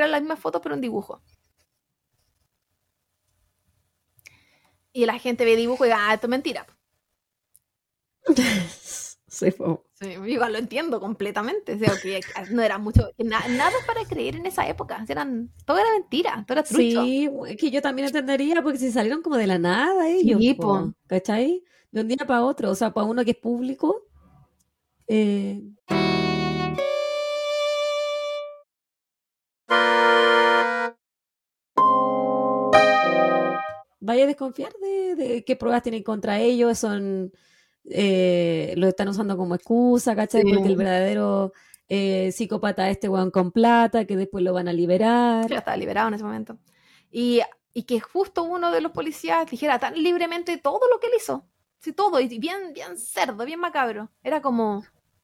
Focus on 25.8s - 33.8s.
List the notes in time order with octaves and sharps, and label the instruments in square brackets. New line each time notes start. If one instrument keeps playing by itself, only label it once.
[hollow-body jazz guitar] D#2 G3 E4 [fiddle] F#4
[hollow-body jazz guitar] C#5 [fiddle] D5
[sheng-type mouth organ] A#3 A#4 B4 [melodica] F4 D5 C6
[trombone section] C#3 G#3 C4 [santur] C6
[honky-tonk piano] D#5 G5
[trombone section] E3 F#3 C4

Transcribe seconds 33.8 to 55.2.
vaya a desconfiar de, de qué pruebas tienen contra ellos, son, eh, lo están usando como excusa, ¿cachai? Sí. Porque el verdadero eh, psicópata es este weón con plata, que después lo van a liberar. Ya estaba liberado en ese momento. Y, y que justo uno de los policías dijera tan libremente todo lo que él hizo. Sí, todo, y bien, bien cerdo, bien macabro. Era como,